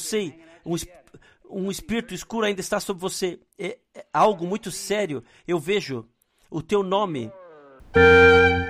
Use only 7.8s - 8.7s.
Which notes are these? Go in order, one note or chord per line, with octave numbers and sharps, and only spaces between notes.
F2 A#4 G5 A6